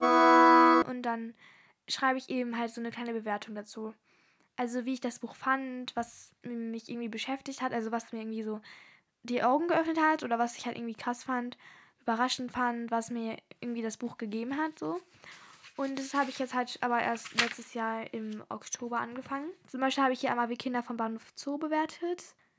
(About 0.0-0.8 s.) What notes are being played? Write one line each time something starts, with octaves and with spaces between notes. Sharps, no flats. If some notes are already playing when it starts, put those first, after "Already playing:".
B3 E4 C#6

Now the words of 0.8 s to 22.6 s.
Und dann schreibe ich eben halt so eine kleine Bewertung dazu also wie ich das Buch fand, was mich irgendwie beschäftigt hat, also was mir irgendwie so die Augen geöffnet hat oder was ich halt irgendwie krass fand, überraschend fand, was mir irgendwie das Buch gegeben hat, so. Und das habe ich jetzt halt aber erst letztes Jahr im Oktober angefangen. Zum Beispiel habe ich hier einmal wie Kinder vom Bahnhof Zoo bewertet.